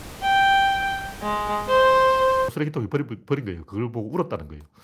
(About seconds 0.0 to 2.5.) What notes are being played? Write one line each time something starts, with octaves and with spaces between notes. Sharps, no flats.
G5
G#3
C5